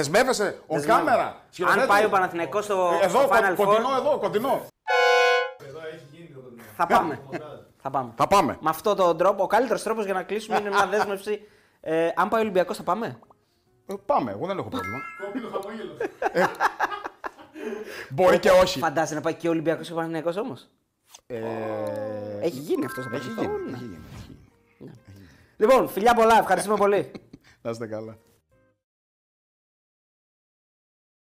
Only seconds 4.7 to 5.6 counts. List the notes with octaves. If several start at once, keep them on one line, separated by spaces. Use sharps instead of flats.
B4 C5 F5 F#5 G#5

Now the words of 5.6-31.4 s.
Εδώ έχει γίνει το κοντινό. θα πάμε. θα πάμε. Θα πάμε. Με αυτόν τον τρόπο, ο καλύτερος τρόπος για να κλείσουμε είναι μια δέσμευση. Ε, αν πάει ο Ολυμπιακός, θα πάμε; Ε, πάμε, εγώ δεν έχω πρόβλημα. Κόκκινο χαμόγελο. Μπορεί και όχι. Φαντάζεσαι να πάει και ο Ολυμπιακός και ο Παναθηναϊκός όμως; Ε, Έχει γίνει αυτός στο Έχει παρελθόν. γίνει. Ναι. έχει γίνει, έχει γίνει. Λοιπόν, φιλιά πολλά, ευχαριστούμε πολύ. Να είστε καλά.